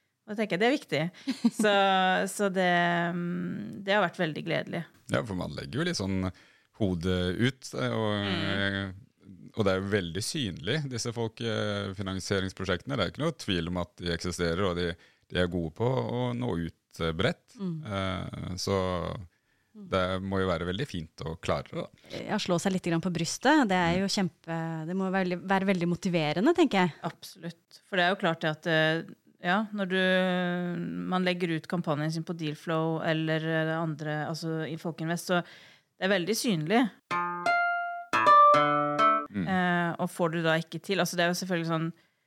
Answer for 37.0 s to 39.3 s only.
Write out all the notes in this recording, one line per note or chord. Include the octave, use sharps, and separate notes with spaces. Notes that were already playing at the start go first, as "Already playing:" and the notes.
F3
F5
A2
D5
D3
A3